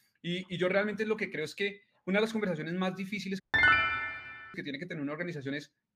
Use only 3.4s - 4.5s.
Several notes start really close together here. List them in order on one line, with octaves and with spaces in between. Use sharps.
A6 C7 F#6 E6 D7